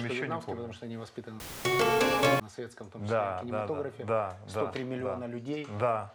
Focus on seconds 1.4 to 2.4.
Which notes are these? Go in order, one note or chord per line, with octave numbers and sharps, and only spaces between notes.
F#4
A#3 A4
C4 D4 G#4
C#4 F4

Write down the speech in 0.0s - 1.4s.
еще не помню. потому что они воспитаны